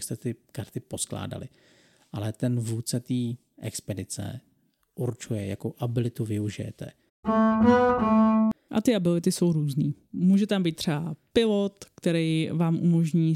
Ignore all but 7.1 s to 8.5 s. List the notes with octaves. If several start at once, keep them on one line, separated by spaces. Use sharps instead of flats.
A3
B3
A3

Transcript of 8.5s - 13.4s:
A ty ability jsou různý. Může tam být třeba pilot, který vám umožní